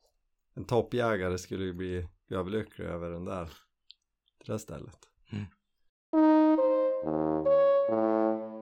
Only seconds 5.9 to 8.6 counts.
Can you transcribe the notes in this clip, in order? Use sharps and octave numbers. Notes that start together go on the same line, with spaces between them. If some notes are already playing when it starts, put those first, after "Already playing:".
D#4
C5
D#2
C#5
A2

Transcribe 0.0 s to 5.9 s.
En toppjägare skulle ju bli överlycklig över den där, det där stället. Mm.